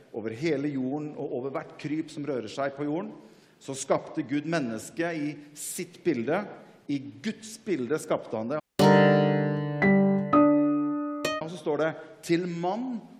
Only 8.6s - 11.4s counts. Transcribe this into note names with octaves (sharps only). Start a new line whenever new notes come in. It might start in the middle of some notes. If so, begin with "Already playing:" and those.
D3 G3 D#4 A#4
G3 B6
D4 D#6
D#5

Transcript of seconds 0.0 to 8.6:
over hele jorden og over hvert kryp som rører seg på jorden. Så skapte Gud mennesket i sitt bilde. I Guds bilde skapte han det.